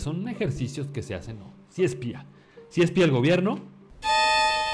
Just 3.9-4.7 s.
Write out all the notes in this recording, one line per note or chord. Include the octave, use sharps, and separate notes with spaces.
D#5 A5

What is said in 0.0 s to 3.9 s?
Son ejercicios que se hacen. No. Sí espía. Sí espía el gobierno.